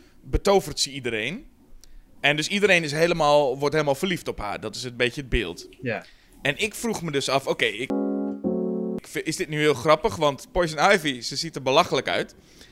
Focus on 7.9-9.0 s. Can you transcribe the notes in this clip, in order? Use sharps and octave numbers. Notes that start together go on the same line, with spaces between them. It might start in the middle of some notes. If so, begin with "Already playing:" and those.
Already playing: G#3 C#4 F#4 B4
F#3 A3 C4